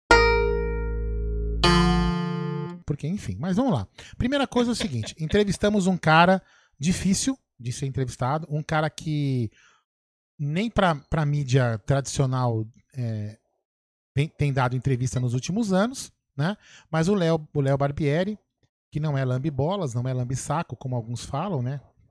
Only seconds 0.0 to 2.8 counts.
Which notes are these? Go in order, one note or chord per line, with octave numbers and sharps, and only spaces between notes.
A1 G#4 A#4
D3 F3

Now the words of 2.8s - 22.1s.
Porque, enfim. Mas vamos lá. Primeira coisa é o seguinte: entrevistamos um cara difícil de ser entrevistado, um cara que nem para a mídia tradicional é, tem, tem dado entrevista nos últimos anos né? Mas o Léo, o Léo Barbieri, que não é lambe-bolas, não é lambe-saco, como alguns falam, né?